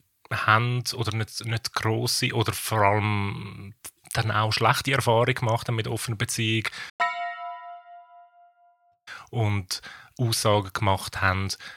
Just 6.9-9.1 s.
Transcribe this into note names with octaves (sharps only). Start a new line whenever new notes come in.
F5 B5 E6 A#6 C#7